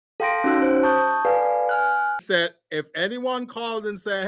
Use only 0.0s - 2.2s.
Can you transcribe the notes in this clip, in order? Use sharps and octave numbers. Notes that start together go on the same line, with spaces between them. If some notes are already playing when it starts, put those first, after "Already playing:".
A4 F5 G5 C6 A#6 D7
C#4 D#4 F#4 E6 F#6
C5
A5 C#6 D#6 G6
A4 B4 D5 F5 G#5
G#5 F6 F#6